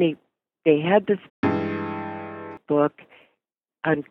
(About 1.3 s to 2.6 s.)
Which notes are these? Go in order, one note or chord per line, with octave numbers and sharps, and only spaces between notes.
G2 E3 G#3